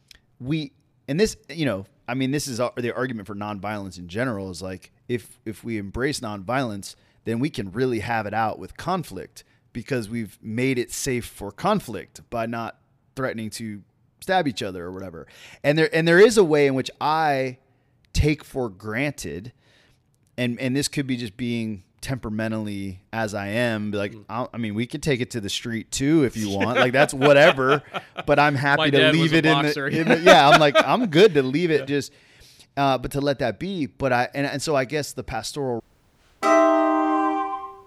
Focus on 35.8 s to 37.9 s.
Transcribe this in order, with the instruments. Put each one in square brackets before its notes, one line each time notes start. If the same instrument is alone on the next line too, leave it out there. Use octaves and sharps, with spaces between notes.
[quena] D#4 [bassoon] G4 [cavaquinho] D#5 E5 [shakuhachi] C6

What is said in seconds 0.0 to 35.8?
We and this, you know, I mean, this is uh, the argument for nonviolence in general is like if if we embrace nonviolence, then we can really have it out with conflict because we've made it safe for conflict by not threatening to stab each other or whatever. And there and there is a way in which I take for granted and and this could be just being temperamentally as I am. Like, Mm. I'll, I mean, we could take it to the street too if you want. Like, that's whatever. But I'm happy to leave it in the, in the. Yeah, I'm like, I'm good to leave it just. Uh, but to let that be, but I and, and so I guess the pastoral